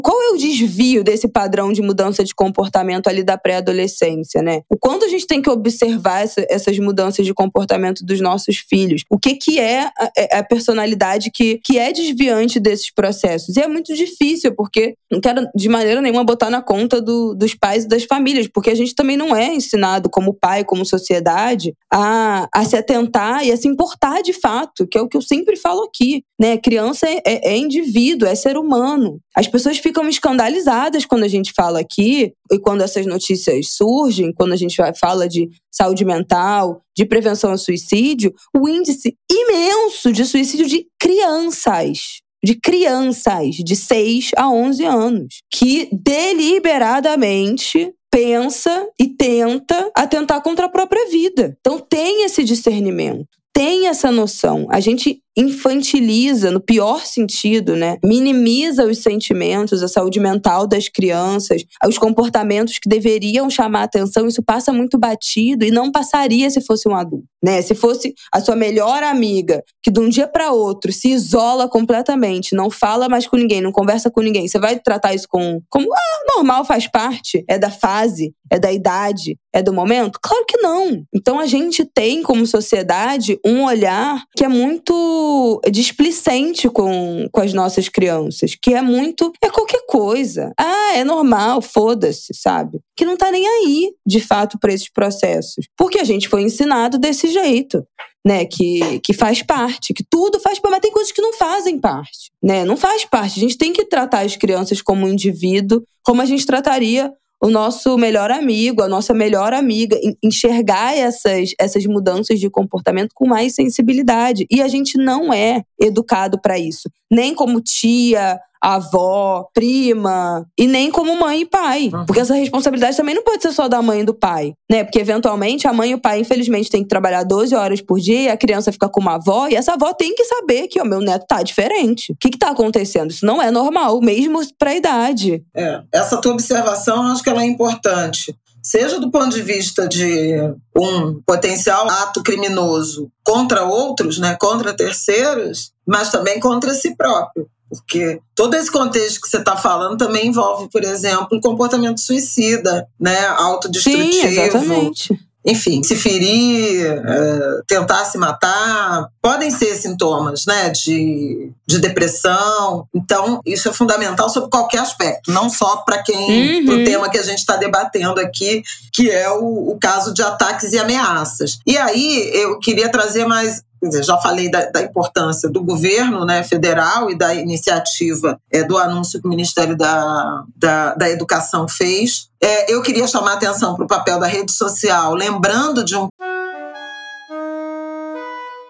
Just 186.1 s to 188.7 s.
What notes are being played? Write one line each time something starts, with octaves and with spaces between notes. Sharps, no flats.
F#4
D4
G#5
D#4
B4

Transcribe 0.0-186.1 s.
Qual é o desvio desse padrão de mudança de comportamento ali da pré-adolescência, né? O quanto a gente tem que observar essa, essas mudanças de comportamento dos nossos filhos? O que, que é a, é a personalidade que, que é desviante desses processos? E é muito difícil, porque não quero de maneira nenhuma botar na conta do, dos pais e das famílias, porque a gente também não é ensinado como pai, como sociedade, a, a se atentar e a se importar de fato, que é o que eu sempre falo aqui, né? Criança é, é, é indivíduo, é ser humano. As pessoas ficam escandalizadas quando a gente fala aqui e quando essas notícias surgem, quando a gente fala de saúde mental, de prevenção ao suicídio, o índice imenso de suicídio de crianças de crianças de 6 a 11 anos que deliberadamente pensa e tenta atentar contra a própria vida. Então tem esse discernimento, tem essa noção. A gente infantiliza, no pior sentido, né? Minimiza os sentimentos, a saúde mental das crianças, os comportamentos que deveriam chamar atenção. Isso passa muito batido e não passaria se fosse um adulto, né? Se fosse a sua melhor amiga, que de um dia para outro se isola completamente, não fala mais com ninguém, não conversa com ninguém, você vai tratar isso com, como ah, normal, faz parte, é da fase, é da idade, é do momento? Claro que não. Então a gente tem como sociedade um olhar que é muito displicente com, com as nossas crianças, que é muito. é qualquer coisa. Ah, é normal, foda-se, sabe? Que não tá nem aí, de fato, para esses processos. Porque a gente foi ensinado desse jeito. Né, que, que faz parte, que tudo faz parte, mas tem coisas que não fazem parte, né? Não faz parte. A gente tem que tratar as crianças como um indivíduo, como a gente trataria o nosso melhor amigo, a nossa melhor amiga, enxergar essas, essas mudanças de comportamento com mais sensibilidade. E a gente não é educado para isso, nem como tia, avó, prima, e nem como mãe e pai. Porque essa responsabilidade também não pode ser só da mãe e do pai, né? Porque eventualmente a mãe e o pai, infelizmente, têm que trabalhar 12 horas por dia a criança fica com uma avó, e essa avó tem que saber que o meu neto tá diferente. O que que tá acontecendo? Isso não é normal, mesmo pra idade. É, essa tua observação, acho que ela é importante seja do ponto de vista de um potencial ato criminoso contra outros, né, contra terceiros, mas também contra si próprio. Porque todo esse contexto que você está falando também envolve, por exemplo, comportamento suicida, né? Autodestrutivo. Sim, exatamente. Enfim, se ferir, é, tentar se matar, podem ser sintomas né, de, de depressão. Então, isso é fundamental sobre qualquer aspecto, não só para quem, uhum. para o tema que a gente está debatendo aqui, que é o, o caso de ataques e ameaças. E aí, eu queria trazer mais dizer, já falei da, da, importância do governo né, federal e da iniciativa é, do anúncio que o Ministério da, da, da Educação fez. É, eu queria chamar a atenção para o papel da rede social, lembrando de um